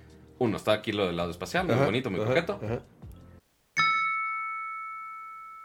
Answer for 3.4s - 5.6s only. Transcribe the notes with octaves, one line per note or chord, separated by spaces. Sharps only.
E6 A6 C#7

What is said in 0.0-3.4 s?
Uno, está aquí lo del lado espacial, muy Ajá, bonito, muy ajá, coqueto ajá.